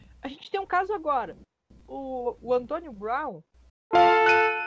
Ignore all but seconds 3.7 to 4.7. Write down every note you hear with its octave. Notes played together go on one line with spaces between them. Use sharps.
F4 A4 F5
F#6 D#7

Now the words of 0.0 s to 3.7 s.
a gente tem um caso agora. O, o Antônio Brown,